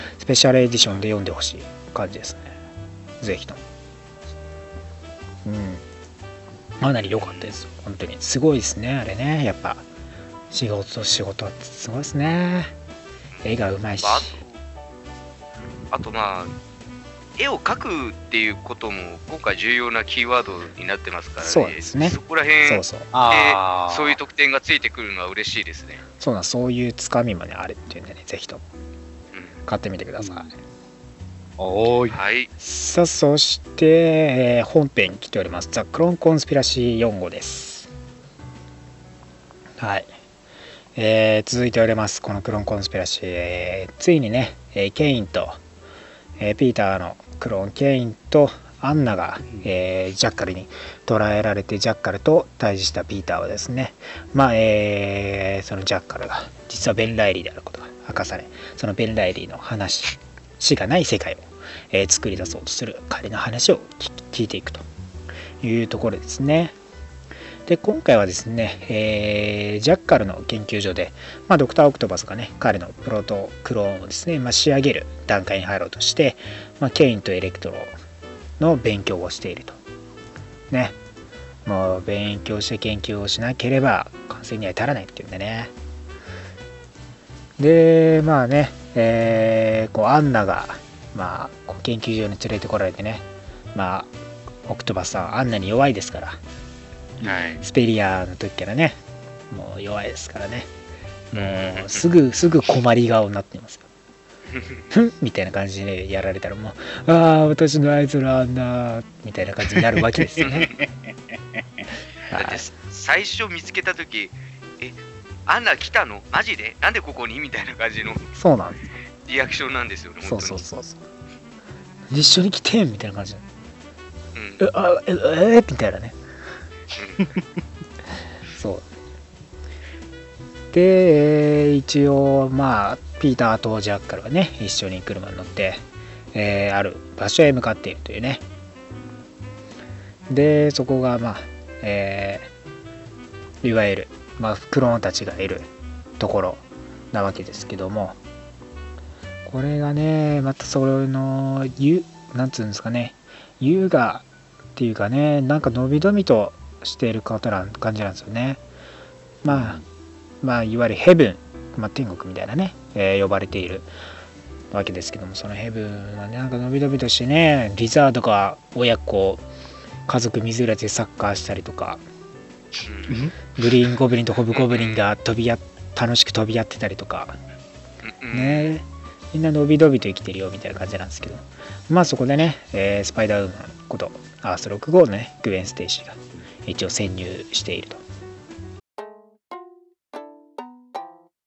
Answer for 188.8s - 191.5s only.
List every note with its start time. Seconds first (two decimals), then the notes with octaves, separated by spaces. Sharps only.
188.98 G#3 A3
189.51 F4 F#4
190.13 D4 E4 A4
190.58 B3 A#5
190.95 E3 F3 G5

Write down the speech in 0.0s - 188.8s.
スペシャルエディションで読んでほしい感じですね。ぜひともうん。かなり良かったです本当に。すごいですねあれね。やっぱ仕事と仕事ってすごいですね。絵がうまいし。まああと、まあ、絵を描くっていうことも今回重要なキーワードになってますからね。そうですね。そこら辺、そうそう。いう特典がついてくるのは嬉しいですね。そうなんそういうつかみまであるっていうんでねぜひとも。うん。買ってみてください、おーい。はい。さあそして、えー本編来ております。ザ・クロン・コンスピラシー4号です。はい。えー続いております。このクロン・コンスピラシー、えーついにね、えーケインと、えーピーターのクローンケインとアンナが、えージャッカルに捕らえられてジャッカルと対峙したピーターはですねまあ、えーそのジャッカルが実はベン・ライリーであることが明かされそのベン・ライリーの話しかない世界を、えー作り出そうとする彼の話を聞聞いていくというところですね。で今回はですね、えージャッカルの研究所で、まあ、ドクター・オクトバスがね彼のプロトクローンをですね、まあ、仕上げる段階に入ろうとして、まあ、ケインとエレクトロの勉強をしていると。ねもう勉強して研究をしなければ完成には至らないっていうんでね。でまあね、えーこうアンナが、まあ、こう研究所に連れてこられてね。まあオクトバスさんアンナに弱いですから。はい。スペリアの時からね。もう弱いですからね。もうすぐ すぐ困り顔になってます。よみたいな感じでやられたらもうああ私のあいつらあんなみたいな感じになるわけですよね。最初見つけたとき、え、アンナ来たの？マジで？なんでここに？みたいな感じのそうなん。ですリアクションなんですよね、そう。そうそうそう。一緒に来てんみたいな感じ。うん。えあええみたいなね。うん。そう。で、えー一応まあピーターとジャッカルはね一緒に車に乗って、えーある場所へ向かっているというね。でそこがまあえーいわゆる、まあ、クローンたちがいるところなわけですけども。これがねまたそのゆなんつうんですかね。優雅っていうかねなんか伸び伸びとしている方な感じなんですよね。まあまあいわゆるヘブン、まあ、天国みたいなね、えー呼ばれているわけですけども。そのヘブンはねなんか伸び伸びとしてねリザードが親子家族水入らずでサッカーしたりとかうんグリーンゴブリンとホブゴブリンが飛びや楽しく飛び合ってたりとか。ね。みんな伸び伸びと生きてるよみたいな感じなんですけど。まあそこでね、えースパイダーウーマンこと アース65のねグエン・ステイシーが 一応潜入していると。